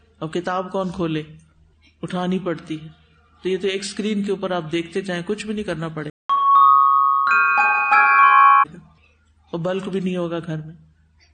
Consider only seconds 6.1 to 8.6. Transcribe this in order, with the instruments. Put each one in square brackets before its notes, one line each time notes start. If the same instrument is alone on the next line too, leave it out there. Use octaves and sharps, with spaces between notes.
[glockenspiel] C#6
D#6
F6 G6 D#7
G#5 G6 D#7
G#5 C#6 E6 F6 G#6 D7
C6 C#6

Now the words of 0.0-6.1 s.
اب کتاب کون کھولے؟ اٹھانی پڑتی ہے۔ تو یہ تو ایک اسکرین کے اوپر آپ دیکھتے جائیں، کچھ بھی نہیں کرنا پڑے